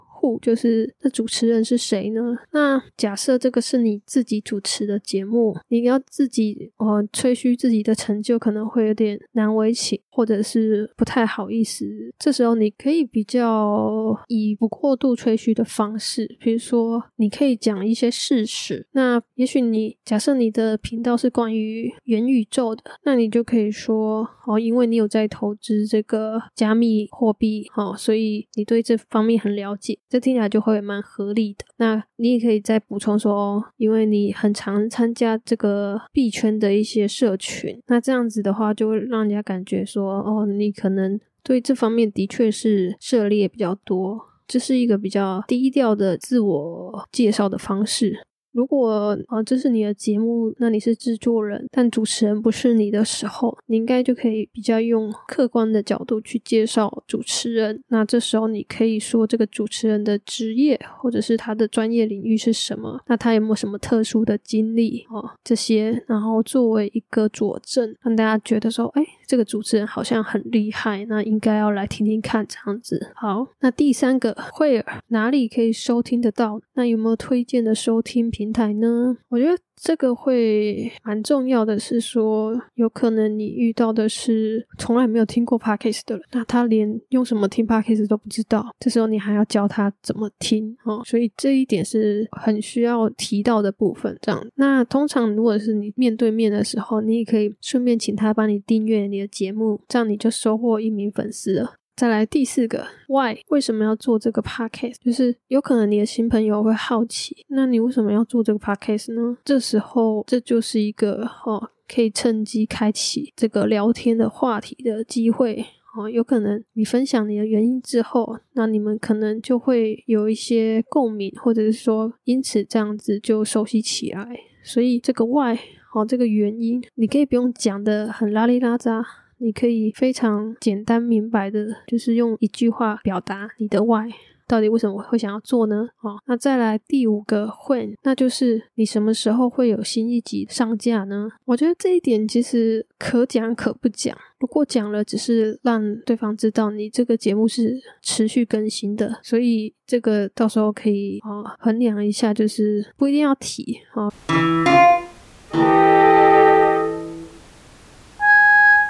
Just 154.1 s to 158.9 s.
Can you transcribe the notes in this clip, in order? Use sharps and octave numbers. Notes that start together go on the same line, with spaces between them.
E3
F4
E3 G4 A4 A#4 D#5
G#5